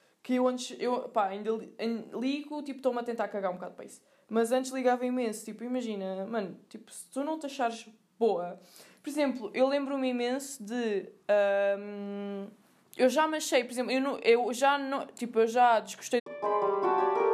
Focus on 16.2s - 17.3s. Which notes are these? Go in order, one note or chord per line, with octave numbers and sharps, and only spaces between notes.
D5
G#3 C5 B5 D6
G3
F4 F#4 G5 A5
G4 C#5 D5
G4 A4 A#4